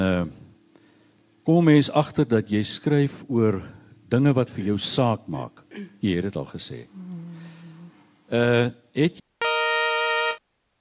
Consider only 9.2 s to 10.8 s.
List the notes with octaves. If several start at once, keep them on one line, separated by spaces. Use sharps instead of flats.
A#4 D#5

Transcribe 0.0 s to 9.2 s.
uh kom mens agter dat jy skryf oor dinge wat vir jou saak maak. Jy het dit al gesê. Uh het